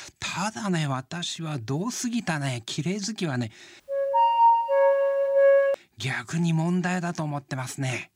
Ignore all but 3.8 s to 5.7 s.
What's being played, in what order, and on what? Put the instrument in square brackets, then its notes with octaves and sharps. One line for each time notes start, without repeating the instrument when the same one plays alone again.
[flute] C#5
A#5
C#5
C#5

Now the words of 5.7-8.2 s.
逆に問題だと思ってますね。